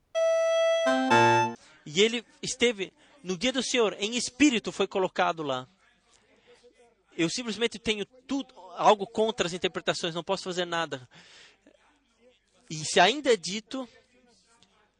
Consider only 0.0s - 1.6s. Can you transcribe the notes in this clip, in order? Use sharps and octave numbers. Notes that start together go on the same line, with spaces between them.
E5
C4
A#2 A5